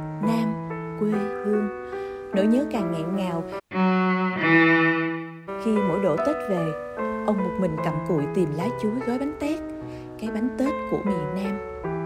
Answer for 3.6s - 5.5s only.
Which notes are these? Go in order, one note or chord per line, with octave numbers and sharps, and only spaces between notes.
F#3
E3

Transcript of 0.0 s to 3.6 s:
Nam, quê hương. Nỗi nhớ càng nghẹn ngào